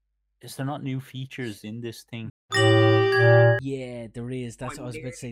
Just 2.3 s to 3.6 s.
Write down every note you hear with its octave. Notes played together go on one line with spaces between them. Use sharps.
A2 G4 D#6 A#6 F#7
A#2 G#6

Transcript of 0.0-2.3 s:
is there not new features in this thing?